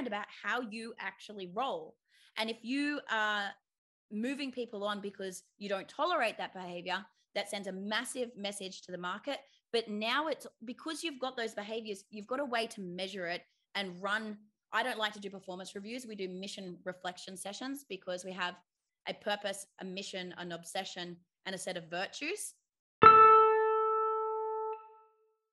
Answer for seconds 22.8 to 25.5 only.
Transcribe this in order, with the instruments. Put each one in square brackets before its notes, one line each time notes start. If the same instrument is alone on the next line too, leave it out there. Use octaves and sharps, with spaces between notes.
[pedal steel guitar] A4 E6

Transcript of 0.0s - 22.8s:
about how you actually roll. And if you are moving people on because you don't tolerate that behavior that sends a massive message to the market. But now it's because you've got those behaviors you've got a way to measure it and run. I don't like to do performance reviews. We do mission reflection sessions because we have a purpose a mission an obsession and a set of virtues.